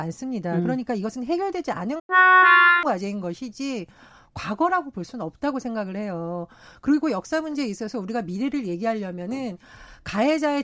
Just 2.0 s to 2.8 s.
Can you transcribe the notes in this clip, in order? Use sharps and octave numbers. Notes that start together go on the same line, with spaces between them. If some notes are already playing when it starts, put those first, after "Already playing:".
F#4
F4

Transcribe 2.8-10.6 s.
과제인 것이지 과거라고 볼 수는 없다고 생각을 해요. 그리고 역사 문제에 있어서 우리가 미래를 얘기하려면은 가해자의